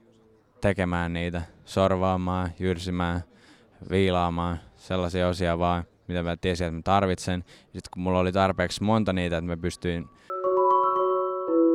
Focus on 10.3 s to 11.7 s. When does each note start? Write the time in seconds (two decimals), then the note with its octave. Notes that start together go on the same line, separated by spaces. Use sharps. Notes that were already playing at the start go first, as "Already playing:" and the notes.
Already playing: F#4 C#5 E6
10.44 F#4 C#5 C#6
10.57 B5
10.71 C#6
10.84 E6
10.95 F#4 C#5 C#6
11.47 E4 B4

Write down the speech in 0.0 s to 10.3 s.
tekemään niitä, sorvaamaan, jyrsimään, viilaamaan, sellaisia osia vaan, mitä mä tiesin, että mä tarvitsen. Sitten kun mulla oli tarpeeksi monta niitä, että mä pystyin